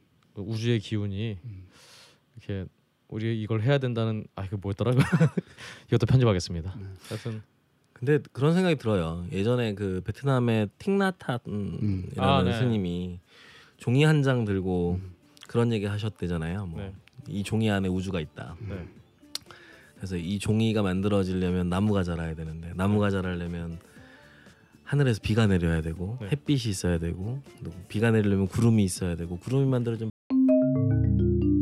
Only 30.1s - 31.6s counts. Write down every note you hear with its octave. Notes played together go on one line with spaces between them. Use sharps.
C4
D#5
C#3
A2
D#2
G3
F4
D4